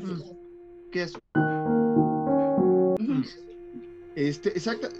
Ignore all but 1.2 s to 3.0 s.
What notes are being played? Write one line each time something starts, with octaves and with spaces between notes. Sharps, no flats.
D#3 F#6
A#3
D#3
C#4
F#3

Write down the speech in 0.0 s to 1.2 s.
Mm, ¿Qué es?